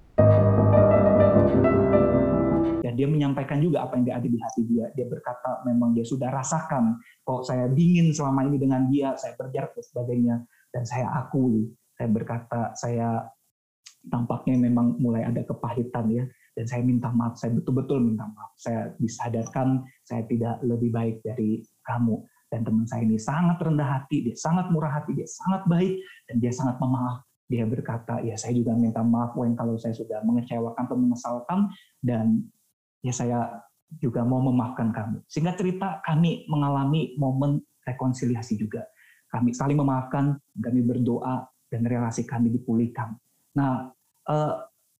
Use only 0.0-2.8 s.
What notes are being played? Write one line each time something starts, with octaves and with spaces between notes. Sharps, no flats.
G#1 D#5
G2
G#1
D5
G2 D#5
G2 E5
D#5
G2 D5
C#2 D#5
C3
E5
G3
C#2 D5
C3
E3
E3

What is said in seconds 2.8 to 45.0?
Dan dia menyampaikan juga apa yang ada di hati dia. Dia berkata memang dia sudah rasakan kok saya dingin selama ini dengan dia, saya berjarak dan sebagainya dan saya akui, saya berkata saya tampaknya memang mulai ada kepahitan ya, dan saya minta maaf, saya betul-betul minta maaf. Saya disadarkan saya tidak lebih baik dari kamu. Dan teman saya ini sangat rendah hati, dia sangat murah hati, dia sangat baik, dan dia sangat memaaf. Dia berkata, ya saya juga minta maaf Wen kalau saya sudah mengecewakan atau mengesalkan, dan ya saya juga mau memaafkan kamu. Sehingga cerita kami mengalami momen rekonsiliasi juga kami saling memaafkan, kami berdoa, dan relasi kami dipulihkan. Nah, uh,